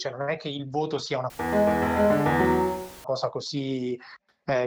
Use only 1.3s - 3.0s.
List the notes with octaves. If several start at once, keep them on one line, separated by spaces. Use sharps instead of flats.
E2
G#3
E2
E1
G#3
D3
E2
F#3